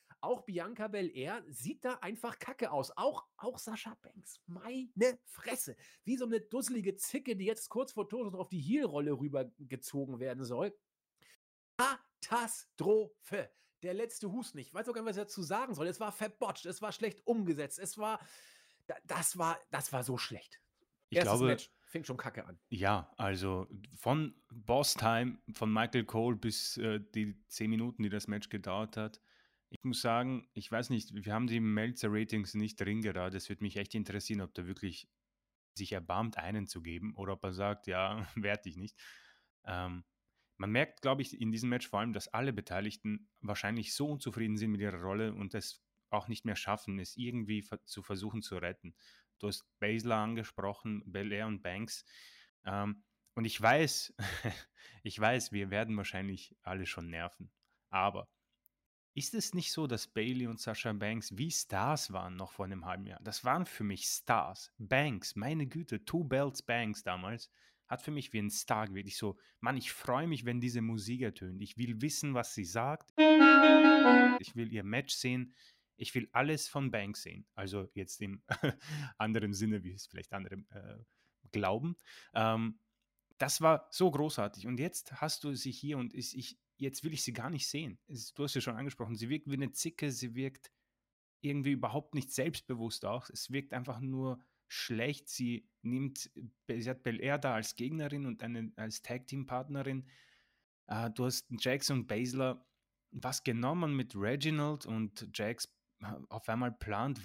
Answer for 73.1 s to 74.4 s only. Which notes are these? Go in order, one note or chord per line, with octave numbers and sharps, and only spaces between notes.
D#4
C#4
D#4
C#4
B3